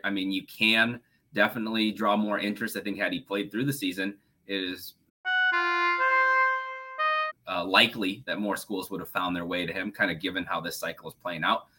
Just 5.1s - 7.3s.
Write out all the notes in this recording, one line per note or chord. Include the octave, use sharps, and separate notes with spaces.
F#5
F4
C5
D#5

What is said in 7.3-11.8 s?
uh, likely that more schools would have found their way to him, kind of given how this cycle is playing out.